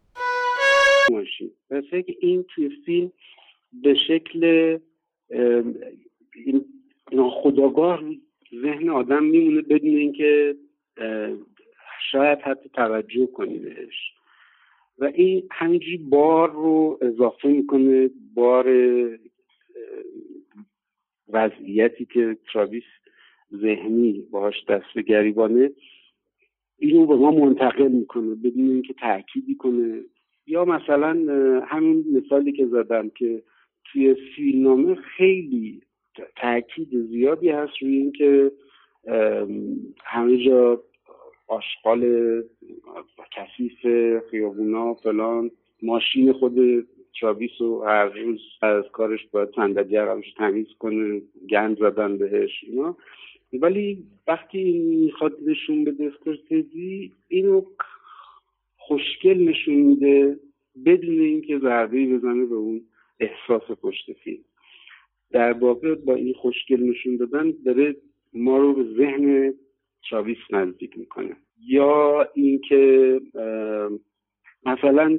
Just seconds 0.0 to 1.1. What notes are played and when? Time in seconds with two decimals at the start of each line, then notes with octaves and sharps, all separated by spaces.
0.18 B4
0.59 C#5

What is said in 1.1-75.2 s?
ماشین. مثل که این توی فیلم به شکل این ناخداگاه ذهن آدم میمونه بدون اینکه شاید حتی توجه کنی بهش. و این همینجوری بار رو اضافه می‌کنه بار وضعیتی که تراویس ذهنی باهاش دست به گریبانه اینو به ما منتقل می‌کنه بدون اینکه تاکیدی کنه. یا مثلا همین مثالی که زدم که توی فیلمنامه خیلی تاکید زیادی هست روی اینکه همه جا آشغال کثیف خیابونا فلان ماشین خود تراویس و هر روز از کارش باید صندلی عقبش تمیز کنه گند زدن بهش اینا. ولی وقتی می‌خواد نشون بده اسکورسیزی اینو خوشگل نشون میده بدون اینکه ضربه بزنه به اون احساس پشت فیلم. در واقع با این خوشگل نشون دادن داره ما رو به ذهن تراویس نزدیک می‌کنه. یا اینکه مثلا